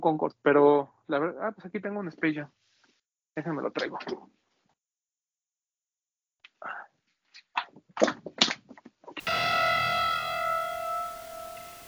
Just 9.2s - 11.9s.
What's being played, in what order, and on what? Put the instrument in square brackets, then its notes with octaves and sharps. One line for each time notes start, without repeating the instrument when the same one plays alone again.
[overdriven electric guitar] E5 F5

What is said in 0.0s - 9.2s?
Concord, pero la verdad, ah, pues aquí tengo un Space. Déjenme lo traigo. Aquí